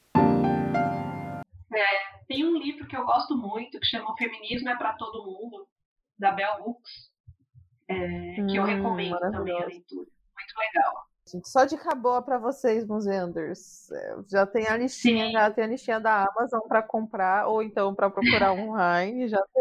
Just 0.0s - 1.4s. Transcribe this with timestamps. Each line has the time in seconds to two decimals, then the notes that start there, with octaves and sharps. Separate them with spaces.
0.15 F2 D3 G3 A#3 A5
0.44 G5
0.74 F5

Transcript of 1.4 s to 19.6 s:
É, tem um livro que eu gosto muito que chama O Feminismo é para Todo Mundo, da Bell Hooks, é, que hum, eu recomendo também a leitura. Muito legal. Gente, só dica boa para vocês, Museanders. É, já tem a listinha, Sim. já tem a listinha da Amazon para comprar ou então para procurar online, já,